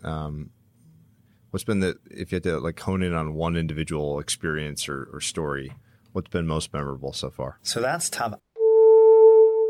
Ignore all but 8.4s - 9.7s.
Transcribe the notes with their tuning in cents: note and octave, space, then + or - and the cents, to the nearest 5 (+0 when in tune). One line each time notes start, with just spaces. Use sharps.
A4 +15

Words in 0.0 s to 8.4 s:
Um, what's been the, if you had to like hone in on one individual experience or, or story, what's been most memorable so far? So that's tough.